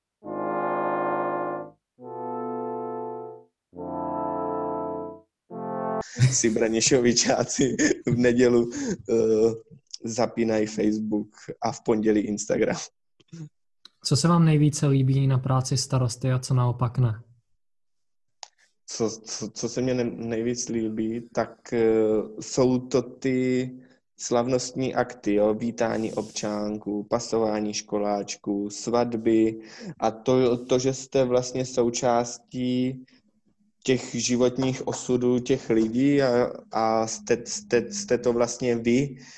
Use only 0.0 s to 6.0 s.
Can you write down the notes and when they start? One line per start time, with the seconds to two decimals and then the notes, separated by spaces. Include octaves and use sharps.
0.24 G#1 G#2 G#3 D4 F4
2.00 B2 B3 F4 A4
3.75 F2 D3 A3 E4 A4
5.51 C3 F3 A3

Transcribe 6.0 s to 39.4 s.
si Branišovičáci v nedělu uh, zapínají Facebook a v pondělí Instagram. Co se vám nejvíce líbí na práci starosty a co naopak ne? Co, co, co se mně nejvíc líbí, tak uh, jsou to ty slavnostní akty, jo, vítání občánků, pasování školáčků, svatby a to, to, že jste vlastně součástí těch životních osudů těch lidí a, a jste, jste, jste to vlastně vy,